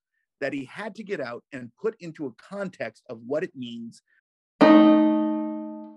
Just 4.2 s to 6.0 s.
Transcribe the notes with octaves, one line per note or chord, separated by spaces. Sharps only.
A3 D#4